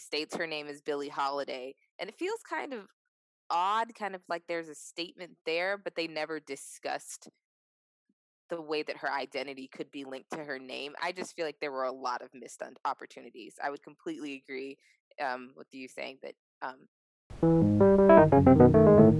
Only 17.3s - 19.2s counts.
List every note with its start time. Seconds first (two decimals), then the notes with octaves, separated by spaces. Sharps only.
17.43 E3
17.62 G#2
17.80 G3
17.98 G3
18.09 E4
18.17 G1 D#3 D#4
18.32 C#3 C#4
18.37 F#2
18.46 C3 C4
18.56 B2 D#3 B3
18.74 D#3 A3
18.86 G#3
18.94 G1 A2 A3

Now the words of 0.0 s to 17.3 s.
states her name is Billie Holiday, and it feels kind of odd, kind of like there's a statement there, but they never discussed the way that her identity could be linked to her name. I just feel like there were a lot of missed opportunities. I would completely agree um, with you saying that um,